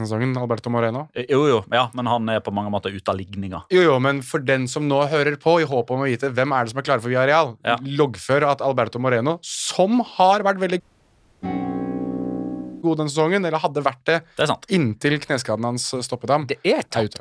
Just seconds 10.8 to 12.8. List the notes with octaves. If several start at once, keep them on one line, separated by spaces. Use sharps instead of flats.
B1 C4 C#4 F#5